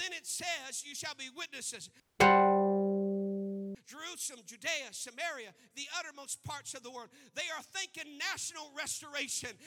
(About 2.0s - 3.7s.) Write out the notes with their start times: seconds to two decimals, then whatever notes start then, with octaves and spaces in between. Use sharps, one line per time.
2.20 G3 C5 F#5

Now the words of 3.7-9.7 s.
Jerusalem, Judea, Samaria, the uttermost parts of the world. They are thinking national restoration,